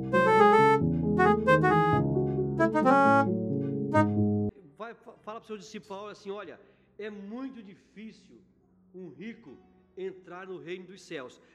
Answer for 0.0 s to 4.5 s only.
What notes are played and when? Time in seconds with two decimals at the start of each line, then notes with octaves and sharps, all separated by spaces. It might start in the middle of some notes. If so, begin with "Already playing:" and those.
Already playing: C2
0.13 F#3 C5
0.26 A4
0.36 G#3 G#4
0.52 A4
0.58 C#3
0.81 E2
1.03 G#3
1.18 F#4
1.25 A3 G#4
1.47 D#3 C5
1.63 F#4
1.69 E3 G#4
1.92 C#2
2.15 F#4
2.37 F#4
2.59 A3 E4
2.74 D#4
2.81 F#3 C4
2.89 C#4
3.04 A2
3.26 F#3
3.49 C#3
3.72 G#3
3.93 G#2 D#4
4.16 G#2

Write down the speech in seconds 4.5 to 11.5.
vai, fala para o seu discípulo assim: olha, é muito difícil um rico entrar no reino dos céus.